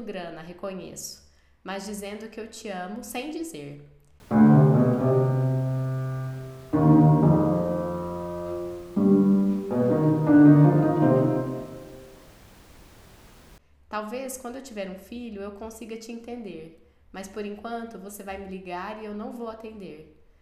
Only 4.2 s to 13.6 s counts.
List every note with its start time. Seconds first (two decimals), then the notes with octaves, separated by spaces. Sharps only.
4.31 D2 D3
4.50 C3
4.74 B2
5.00 C3
6.73 D#2 D#3
6.98 D#2 D#3
7.23 F2 F3
8.96 G2 G3
9.71 B2 B3
9.90 D#3 D#4
10.27 D3 D4
10.45 D#3 D#4
10.64 F3 F4
10.83 D#3 D#4
11.02 C3 C4